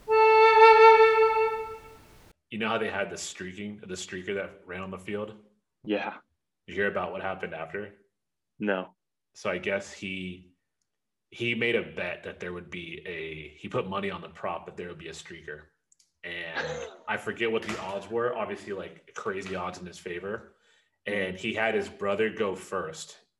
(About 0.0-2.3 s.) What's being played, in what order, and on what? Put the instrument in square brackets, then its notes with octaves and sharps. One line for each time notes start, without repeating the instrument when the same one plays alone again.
[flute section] A4 A5